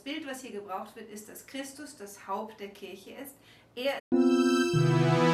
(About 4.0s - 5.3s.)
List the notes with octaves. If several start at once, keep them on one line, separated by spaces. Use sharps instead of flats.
B3 C4 F4 E6 G6
C3 D#3 E3 B3 E4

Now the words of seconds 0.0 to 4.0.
Bild, was hier gebraucht wird, ist, dass Christus das Haupt der Kirche ist. Er